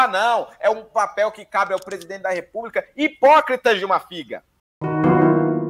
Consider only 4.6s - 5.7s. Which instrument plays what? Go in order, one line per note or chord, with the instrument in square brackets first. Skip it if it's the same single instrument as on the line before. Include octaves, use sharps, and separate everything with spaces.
[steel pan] D#3 F#4
D#3 F#3 B3 F4 F#4
A#3 E4 F4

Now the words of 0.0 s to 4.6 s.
Ah, não. É um papel que cabe ao presidente da República. Hipócritas de uma figa.